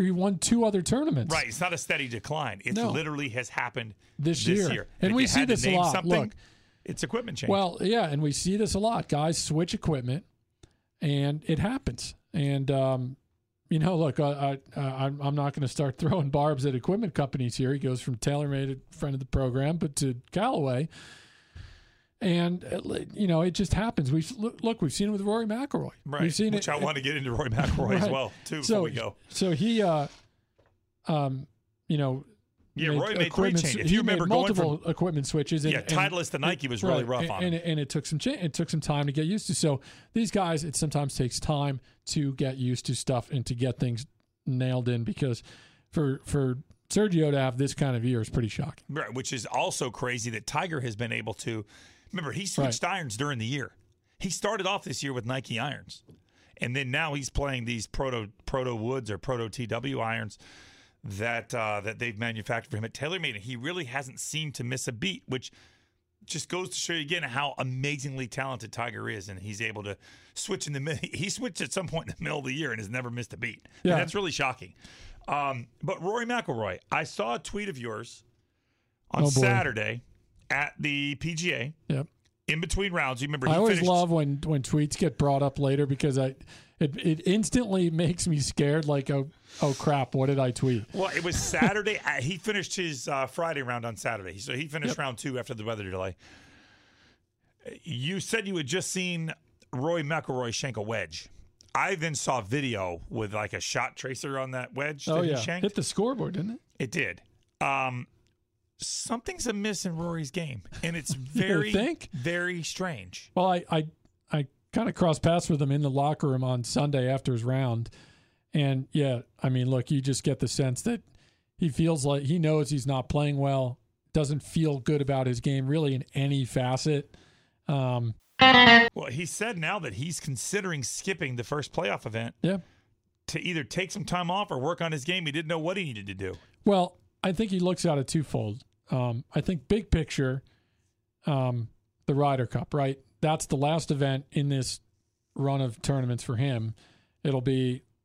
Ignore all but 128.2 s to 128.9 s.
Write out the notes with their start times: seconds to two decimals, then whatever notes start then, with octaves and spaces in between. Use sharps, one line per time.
128.41 C4
128.54 B3
128.67 A#3